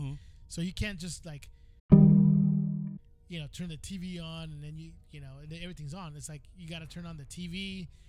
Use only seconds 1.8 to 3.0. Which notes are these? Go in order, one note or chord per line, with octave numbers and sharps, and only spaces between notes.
D#3 G3